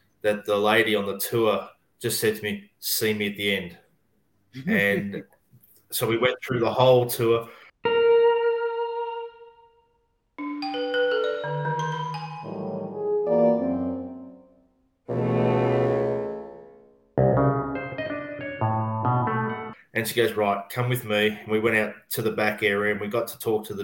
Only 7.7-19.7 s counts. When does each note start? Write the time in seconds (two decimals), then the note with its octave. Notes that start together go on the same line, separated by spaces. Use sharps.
7.85 A#4
10.38 D4
10.62 G5
10.74 B4
10.94 B4
11.11 A4
11.24 D5
11.44 D3
11.65 D#3
11.79 C6
11.92 B5
12.14 G#5
12.43 A2 D#3 E3 F#3 G3
12.92 G#4
13.25 E2 E3 A#3 F4 F#4 D5
13.57 F#2 C4
15.09 C#2 B2 E3 A3
17.18 C2
17.37 C#3
17.75 C5
17.98 D#5
18.10 D4
18.41 C#5
18.61 A2
19.05 B2
19.27 A3
19.50 F#5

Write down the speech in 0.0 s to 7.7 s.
that the lady on the tour just said to me, "See me at the end," and so we went through the whole tour